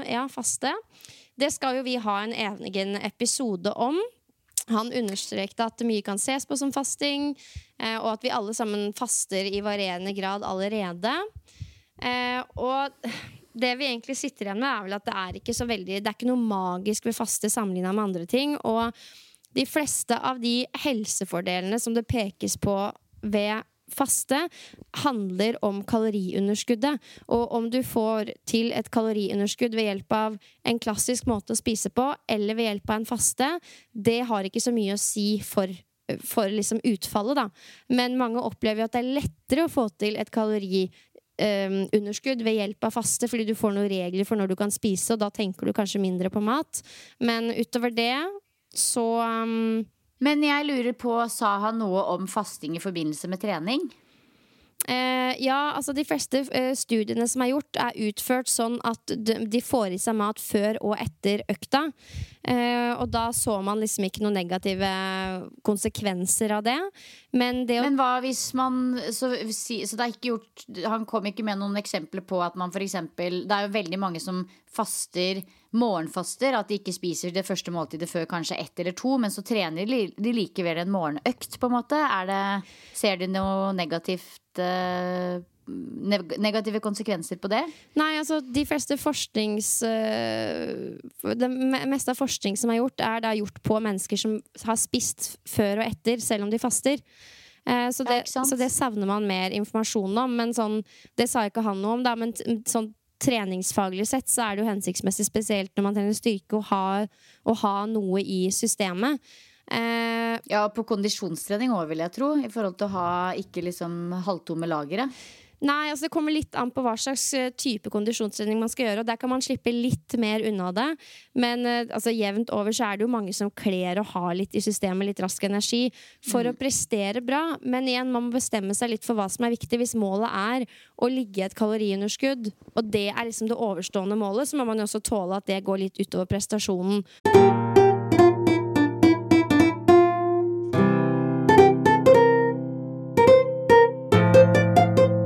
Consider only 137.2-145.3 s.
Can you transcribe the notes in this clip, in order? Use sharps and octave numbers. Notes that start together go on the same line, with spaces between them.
A4
A#2 G3 G4
G4
E4
F4
E4
D4
E4
E4
D4
E4
F4
C3 E3 G3
A4
G4
A4
C5
A#4
A#4
C5
A#4
A2 F3 A4
C5
D5
F5
C5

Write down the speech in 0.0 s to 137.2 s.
Ja, faste. Det skal jo vi ha en egen episode om. Han understrekte at mye kan ses på som fasting, eh, og at vi alle sammen faster i varierende grad allerede. Og det vi egentlig sitter igjen med, er vel at det er ikke så veldig Det er ikke noe magisk ved faste sammenligna med andre ting. Og de fleste av de helsefordelene som det pekes på ved faste handler om kaloriunderskuddet. Og om du får til et kaloriunderskudd ved hjelp av en klassisk måte å spise på, eller ved hjelp av en faste, det har ikke så mye å si for for liksom utfallet, da. Men mange opplever jo at det er lettere å få til et kaloriunderskudd ved hjelp av faste, fordi du får noen regler for når du kan spise, og da tenker du kanskje mindre på mat. Men utover det så um, Men jeg lurer på, sa han noe om fasting i forbindelse med trening? Eh, ja, altså de fleste eh, studiene som er gjort, er utført sånn at de, får i seg mat før og etter økta. Eh, og da så man liksom ikke noen negative konsekvenser av det. Men det Men hva hvis man så, så det er ikke gjort Han kom ikke med noen eksempler på at man f.eks. Det er jo veldig mange som faster morgenfaster. At de ikke spiser det første måltidet før kanskje ett eller to, men så trener de likevel en morgenøkt, på en måte. Det, ser de noe negativt neg- Negative konsekvenser på det? Nei, altså de fleste forsknings... øh, Det meste av forskning som er gjort, er da gjort på mennesker som har spist før og etter, selv om de faster. Eh, Så Ja, det, ikke så det savner man mer informasjon om. Men sånn, det sa ikke han noe om, da. Men sånn treningsfaglig sett så er det jo hensiktsmessig, spesielt når man trener styrke, å ha, å ha noe i systemet. Eh, Ja, på kondisjonstrening òg, vil jeg tro. I forhold til å ha ikke liksom halvtomme lagre. Nei, altså det kommer litt an på hva slags eh, type kondisjonstrening man skal gjøre. og Der kan man slippe litt mer unna det. Men eh, altså, jevnt over så er det jo mange som kler å ha litt i systemet, litt rask energi, for å prestere bra. Men igjen, man må bestemme seg litt for hva som er viktig. Hvis målet er å ligge i et kaloriunderskudd, og det er liksom det overstående målet, så må man jo også tåle at det går litt utover prestasjonen.